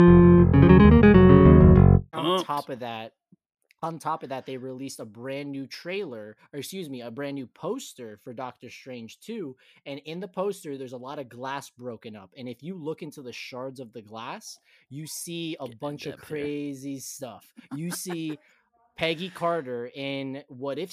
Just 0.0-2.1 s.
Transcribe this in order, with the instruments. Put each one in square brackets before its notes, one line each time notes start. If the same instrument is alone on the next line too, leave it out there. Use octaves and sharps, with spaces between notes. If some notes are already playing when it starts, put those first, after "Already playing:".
Already playing: [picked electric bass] F3
F1
F1
F1
C#3
F3
D#2 F#3
G#3
D#2
A#3
F1 G#3
F1 F#3
C#3
D#2
F#1
F#1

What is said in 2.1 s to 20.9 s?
on top of that, on top of that, they released a brand new trailer, or excuse me, a brand new poster for Doctor Strange 2. And in the poster, there's a lot of glass broken up. And if you look into the shards of the glass, you see a Get bunch of depth here. crazy stuff. You see Peggy Carter in What If